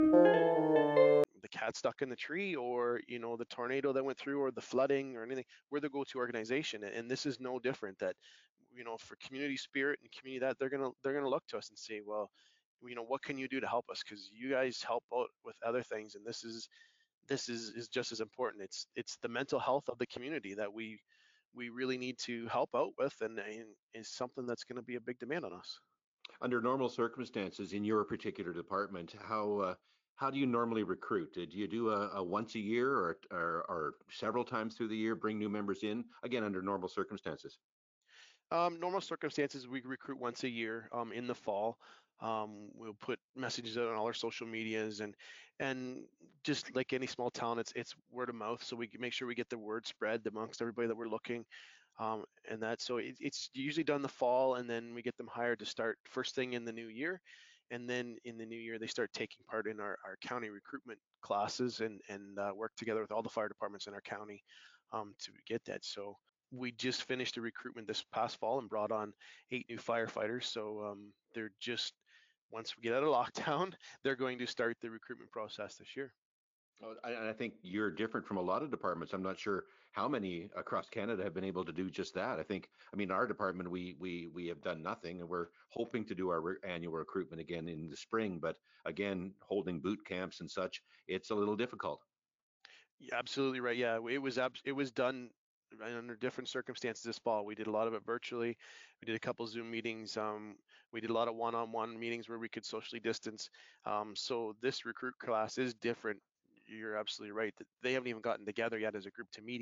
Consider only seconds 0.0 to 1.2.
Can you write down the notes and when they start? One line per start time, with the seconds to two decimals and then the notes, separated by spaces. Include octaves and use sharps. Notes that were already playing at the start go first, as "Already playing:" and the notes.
Already playing: D#4
0.12 F3
0.25 G#4
0.34 E3 A4
0.55 D#3
0.75 D3 A4
0.97 C5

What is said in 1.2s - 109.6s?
the cat stuck in the tree or you know the tornado that went through or the flooding or anything. We're the go-to organization, and this is no different. That you know for community spirit and community that they're gonna they're gonna look to us and say, well, you know what can you do to help us? Because you guys help out with other things, and this is this is is just as important. It's it's the mental health of the community that we we really need to help out with and, and is something that's going to be a big demand on us. Under normal circumstances in your particular department, how uh, how do you normally recruit? Do you do a, a once a year or, or, or several times through the year, bring new members in again under normal circumstances? Um, normal circumstances, we recruit once a year um, in the fall. Um, we'll put messages out on all our social medias and and just like any small town, it's it's word of mouth. So we make sure we get the word spread amongst everybody that we're looking. Um, and that so it, it's usually done the fall, and then we get them hired to start first thing in the new year, and then in the new year they start taking part in our, our county recruitment classes and and uh, work together with all the fire departments in our county um, to get that. So we just finished a recruitment this past fall and brought on eight new firefighters. So um, they're just once we get out of lockdown, they're going to start the recruitment process this year. Oh, I, I think you're different from a lot of departments. I'm not sure how many across Canada have been able to do just that. I think, I mean, our department, we we we have done nothing, and we're hoping to do our re- annual recruitment again in the spring. But again, holding boot camps and such, it's a little difficult. Yeah, absolutely right. Yeah, it was it was done under different circumstances this fall. We did a lot of it virtually. We did a couple Zoom meetings. Um, we did a lot of one-on-one meetings where we could socially distance. Um, so this recruit class is different. You're absolutely right that they haven't even gotten together yet as a group to meet